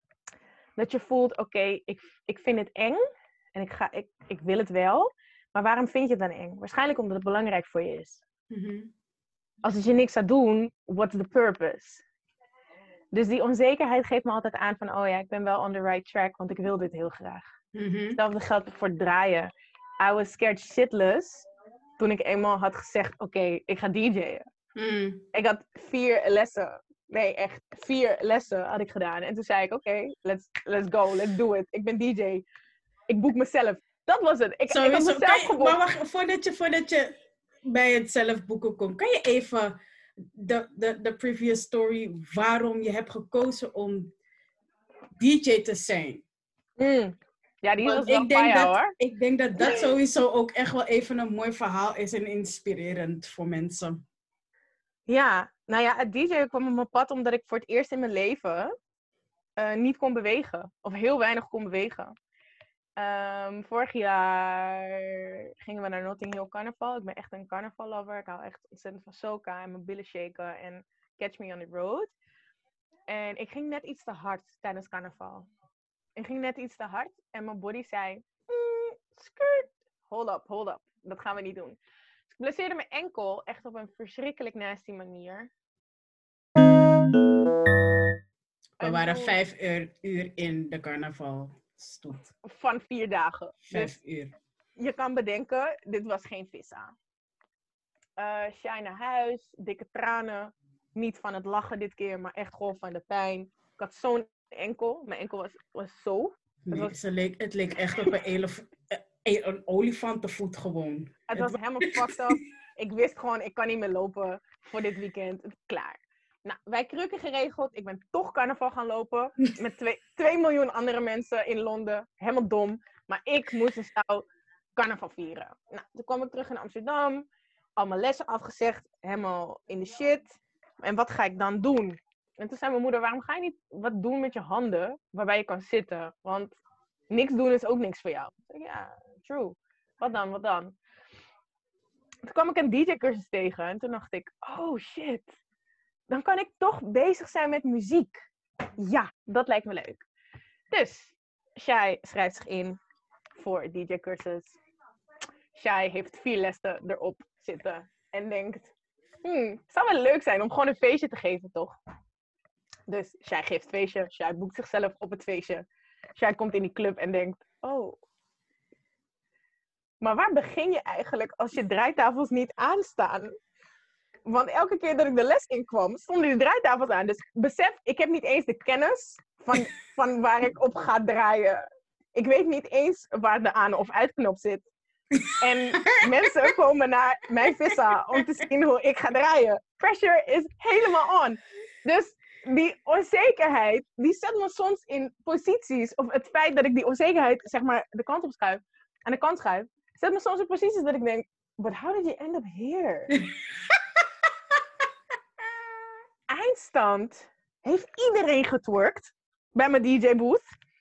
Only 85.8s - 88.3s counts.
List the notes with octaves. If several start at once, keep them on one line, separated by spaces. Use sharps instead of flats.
D#3 C4 D#4
A2 B3
E3
G2 A6 A#6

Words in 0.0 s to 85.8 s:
Dat je voelt, oké, okay, ik, ik vind het eng en ik, ga, ik, ik wil het wel. Maar waarom vind je het dan eng? Waarschijnlijk omdat het belangrijk voor je is. Mm -hmm. Als het je niks gaat doen, what's the purpose? Dus die onzekerheid geeft me altijd aan van, oh ja, ik ben wel on the right track, want ik wil dit heel graag. Mm-hmm. Hetzelfde geldt voor het draaien. I was scared shitless toen ik eenmaal had gezegd, oké, ik ga DJ'en. Mm. Ik had vier lessen, nee echt, vier lessen had ik gedaan. En toen zei ik, oké, okay, let's, let's go, let's do it. Ik ben DJ. Ik boek mezelf. Dat was het. Ik, ik had mezelf geboekt. Maar wacht, voordat je, voordat je bij het zelf boeken kom, kan je even de, de, de previous story waarom je hebt gekozen om DJ te zijn? Mm. Ja, die was wel ik denk, dat, hoor. ik denk dat dat sowieso ook echt wel even een mooi verhaal is en inspirerend voor mensen. Ja, nou ja, het DJ kwam op mijn pad omdat ik voor het eerst in mijn leven eh, niet kon bewegen. Of heel weinig kon bewegen. Ehm, vorig jaar gingen we naar Notting Hill Carnaval. Ik ben echt een carnaval-lover. Ik hou echt ontzettend van soca en mijn billen shaken en Catch Me on the Road. En ik ging net iets te hard tijdens carnaval. Ik ging net iets te hard en mijn body zei, "Mm, skirt, hold up, hold up. Dat gaan we niet doen. Dus ik blesseerde mijn enkel echt op een verschrikkelijk nasty manier.